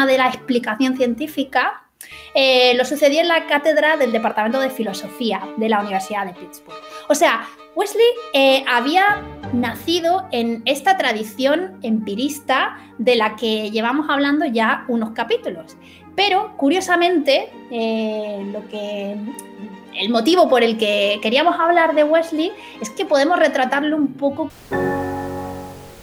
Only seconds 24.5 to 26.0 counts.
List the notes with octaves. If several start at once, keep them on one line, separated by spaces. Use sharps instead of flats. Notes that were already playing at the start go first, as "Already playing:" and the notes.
F#1 F#3 F#4 G#5 A6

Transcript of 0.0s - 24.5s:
de la explicación científica, lo sucedió en la cátedra del Departamento de Filosofía de la Universidad de Pittsburgh. O sea, Wesley había nacido en esta tradición empirista de la que llevamos hablando ya unos capítulos. Pero, curiosamente, eh, lo que el motivo por el que queríamos hablar de Wesley es que podemos retratarlo un poco